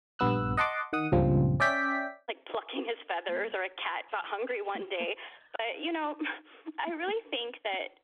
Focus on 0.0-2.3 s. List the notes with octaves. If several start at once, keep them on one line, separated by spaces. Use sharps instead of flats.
A#1 G2 B3 E6 F#6
D#5 F#5 A5 C6 D6
D#3 F#5 D#6
C#2 G2 A#2 C#3 F3 C4
C#4 D5 E5 G5 B6